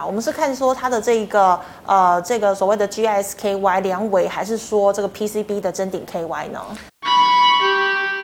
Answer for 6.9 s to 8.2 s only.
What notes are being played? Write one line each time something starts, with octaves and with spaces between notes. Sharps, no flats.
B5 C#6
G4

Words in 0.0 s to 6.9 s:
我们是看说它的这个呃，这个所谓的 GISKY 两尾，还是说这个 PCB 的真顶 KY 呢？